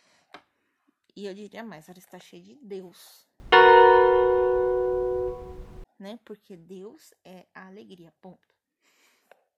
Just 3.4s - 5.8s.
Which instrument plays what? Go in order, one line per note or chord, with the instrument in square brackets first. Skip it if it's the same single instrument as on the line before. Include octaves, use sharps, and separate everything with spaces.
[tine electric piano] F#4 B4 [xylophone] A#4 A#5 A6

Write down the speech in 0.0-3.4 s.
E eu diria mais, ela está cheia de Deus